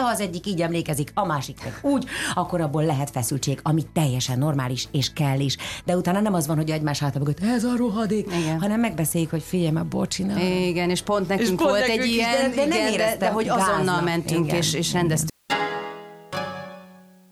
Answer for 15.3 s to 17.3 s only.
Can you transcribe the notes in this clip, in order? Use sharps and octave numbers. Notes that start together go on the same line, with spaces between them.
E3 G#3 G#4 B4 F5 A#5
F#3 D5 G#5